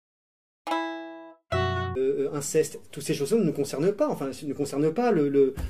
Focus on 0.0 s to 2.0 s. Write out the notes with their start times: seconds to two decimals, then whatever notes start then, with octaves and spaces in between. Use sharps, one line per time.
0.67 E3 E4
1.52 F#2 B2 F3 F#4 E5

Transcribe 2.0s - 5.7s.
inceste, toutes ces choses-là ne concernent pas. Enfin, ne concernent pas le,